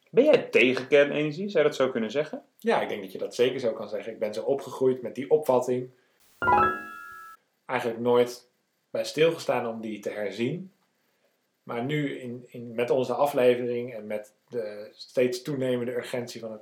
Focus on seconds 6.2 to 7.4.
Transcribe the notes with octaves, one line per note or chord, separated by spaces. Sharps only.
F6
B5
G#5
E6
G#6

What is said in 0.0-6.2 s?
Ben jij tegen kernenergie? Zou je dat zo kunnen zeggen? Ja, ik denk dat je dat zeker zo kan zeggen. Ik ben zo opgegroeid met die opvatting.